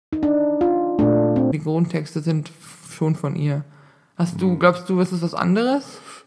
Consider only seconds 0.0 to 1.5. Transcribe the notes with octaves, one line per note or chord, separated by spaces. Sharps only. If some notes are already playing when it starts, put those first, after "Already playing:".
D#4
D4
F4
A#2 A3 D4
C4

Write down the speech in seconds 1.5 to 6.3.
die Grundtexte sind schon von ihr. Hast du, glaubst du, ist es was anderes?